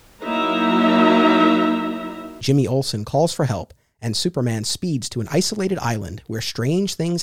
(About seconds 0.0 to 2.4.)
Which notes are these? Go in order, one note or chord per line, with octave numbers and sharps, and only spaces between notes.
F#3 A#3 D#4 E4 E5 A#5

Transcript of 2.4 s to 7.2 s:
Jimmy Olsen calls for help, and Superman speeds to an isolated island where strange things